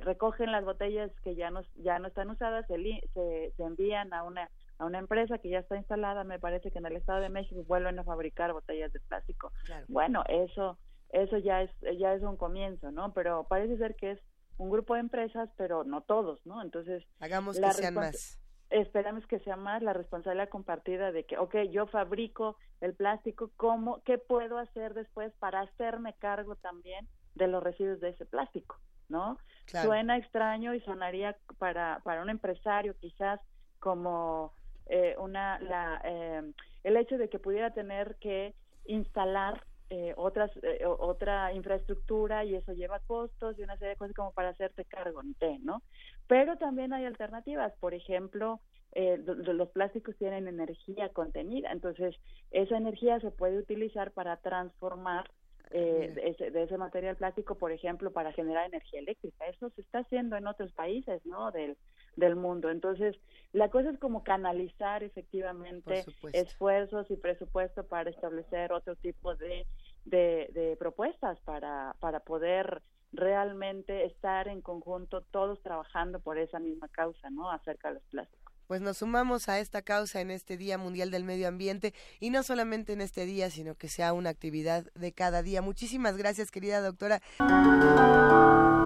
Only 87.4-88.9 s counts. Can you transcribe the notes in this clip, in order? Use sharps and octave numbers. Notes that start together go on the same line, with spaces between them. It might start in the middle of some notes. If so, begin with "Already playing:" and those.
Already playing: B3 C#4 F#5
F#3
D3
D3
B3 G5
D4
A2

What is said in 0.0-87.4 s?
recogen las botellas que ya no, ya no están usadas, se, se, envían a una a una empresa que ya está instalada, me parece que en el Estado de México vuelven a fabricar botellas de plástico. Bueno, eso eso ya es ya es un comienzo, ¿no? Pero parece ser que es un grupo de empresas, pero no todos, ¿no? Entonces, hagamos que sean más esperamos que sea más la responsabilidad compartida de que, ok, yo fabrico el plástico, ¿cómo, qué puedo hacer después para hacerme cargo también de los residuos de ese plástico? ¿No? Suena extraño y sonaría para, para un empresario quizás como eh, una, la, eh, el hecho de que pudiera tener que instalar eh, otras eh, otra infraestructura y eso lleva costos y una serie de cosas como para hacerte cargo ¿no? Pero también hay alternativas, por ejemplo, eh, los plásticos tienen energía contenida, entonces esa energía se puede utilizar para transformar eh, de, ese, de, ese, material plástico, por ejemplo, para generar energía eléctrica. Eso se está haciendo en otros países, ¿no? Del, del mundo. Entonces, la cosa es como canalizar efectivamente esfuerzos y presupuesto para establecer otro tipo de, de, de propuestas para, para poder realmente estar en conjunto todos trabajando por esa misma causa, ¿no? Acerca de los plásticos. Pues nos sumamos a esta causa en este Día Mundial del Medio Ambiente y no solamente en este día, sino que sea una actividad de cada día. Muchísimas gracias, querida doctora